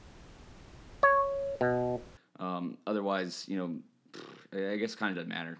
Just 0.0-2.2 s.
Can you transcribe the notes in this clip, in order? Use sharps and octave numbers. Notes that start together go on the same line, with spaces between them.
C#5
B2